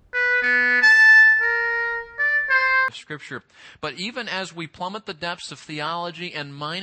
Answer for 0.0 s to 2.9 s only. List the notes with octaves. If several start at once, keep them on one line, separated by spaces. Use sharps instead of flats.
B4
B3
A5
A#4
D5
C5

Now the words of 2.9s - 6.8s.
of Scripture. But even as we plummet the depths of theology and mine